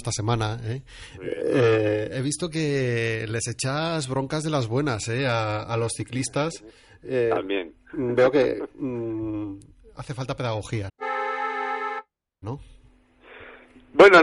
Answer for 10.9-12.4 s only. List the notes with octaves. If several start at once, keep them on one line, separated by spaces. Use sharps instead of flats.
C4 G#4 A4